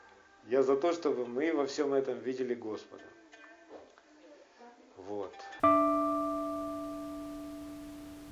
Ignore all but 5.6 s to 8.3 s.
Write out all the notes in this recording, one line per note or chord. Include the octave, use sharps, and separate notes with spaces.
D4 E5 D6